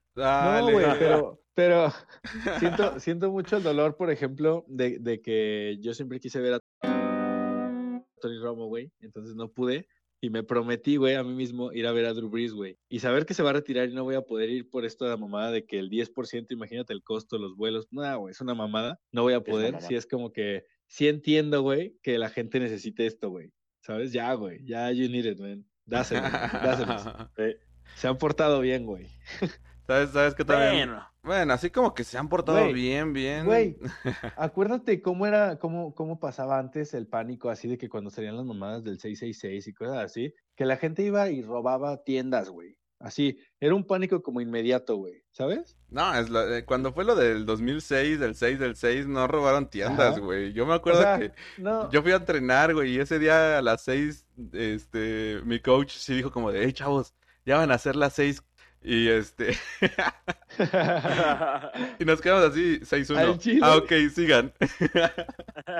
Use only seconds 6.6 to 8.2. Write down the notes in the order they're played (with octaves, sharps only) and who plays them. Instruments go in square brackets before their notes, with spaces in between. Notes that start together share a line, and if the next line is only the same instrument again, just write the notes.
[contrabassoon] G2 [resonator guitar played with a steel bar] F#3 C4 [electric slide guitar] B3 [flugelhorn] D#5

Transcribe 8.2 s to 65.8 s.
Tony Romo, güey, entonces no pude. Y me prometí, güey, a mí mismo ir a ver a Drew Brees, güey. Y saber que se va a retirar y no voy a poder ir por esto de la mamada de que el 10%, imagínate el costo, los vuelos. No, güey, es una mamada. No voy a poder. mamada. Sí, es como que sí entiendo, güey, que la gente necesite esto, güey. ¿Sabes? Ya, güey. Ya, you need it, man. Dáselos. Sí. Se han portado bien, güey. ¿Sabes, sabes qué también? Bueno, Bueno, así como que se han portado Güey, bien, bien. Güey, acuérdate cómo era, cómo, cómo pasaba antes el pánico, así de que cuando salían las mamadas del 666 y cosas así, que la gente iba y robaba tiendas, güey. Así, era un pánico como inmediato, güey, ¿sabes? No, es lo- eh, cuando fue lo del 2006, del 6 del 6, no robaron tiendas, Ajá. güey. Yo me acuerdo O sea, que No, yo fui a entrenar, güey, y ese día a las 6, este, mi coach sí dijo como de, hey, chavos, ya van a ser las 6. Y este, y nos quedamos así, 6-1. Al chile. Ah, ok, sigan.